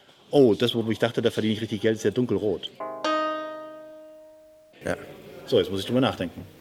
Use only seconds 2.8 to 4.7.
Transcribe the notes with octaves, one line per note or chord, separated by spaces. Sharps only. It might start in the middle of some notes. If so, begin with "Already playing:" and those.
Already playing: C3 D#3 G#3
D#4